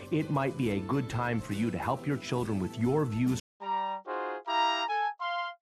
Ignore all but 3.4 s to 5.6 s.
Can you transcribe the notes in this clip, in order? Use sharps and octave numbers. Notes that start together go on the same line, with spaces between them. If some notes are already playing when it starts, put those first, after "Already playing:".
G3 A#5
D#4 F4 F#4 G#4 C5
E4 G4 F5 A#5
A4 G#5
F5 C6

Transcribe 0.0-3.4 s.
It might be a good time for you to help your children with your views